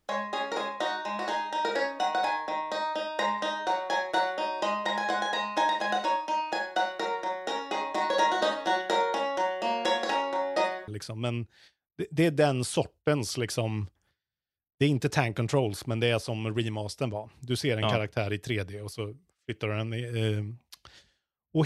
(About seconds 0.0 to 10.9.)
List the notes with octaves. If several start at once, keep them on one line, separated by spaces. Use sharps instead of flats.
G#3 C#5
C#4 G#4
A#4
G#3 G#4
D#4 F#4
G#3
F#4
D#4 G#4
D#4
A#4
C#4 C#5
D#3 F#5
F#5
D#3 G#5
D#3
D#4
D#4
G#3 A#5
D#4
F#3 F#5
F#3 G#5
F#3 F#5
D#4
G#3 D#5
G#3 A#5
G#5
G#3 F#5
G#5
G#3 A#5
D#4 G#5
A#5
G#3 G#5
F#5
D#4 C#5
D#4
F#3 G#5
F#3 F#5
F#3 A#4
F#3
C#4 A#4
D#3 G#4
D#3 F#4
C#5
D#3 A#4
F#4
C#4 D#4
F#3 F#4
F#3 A#4
C#4
F#3
A#3
F#3 C#5
C#5
C#4 A#4
F#3
F#3 D#5